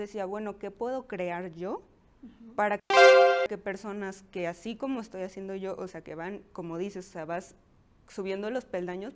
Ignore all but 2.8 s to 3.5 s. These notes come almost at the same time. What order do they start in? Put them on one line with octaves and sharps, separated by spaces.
G4 C5 F5